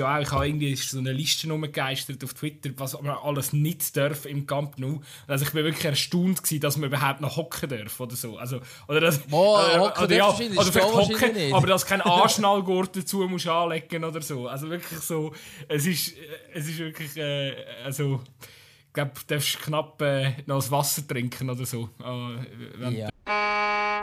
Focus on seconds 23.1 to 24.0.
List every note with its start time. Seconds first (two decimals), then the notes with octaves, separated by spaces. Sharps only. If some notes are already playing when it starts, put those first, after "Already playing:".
23.27 G#3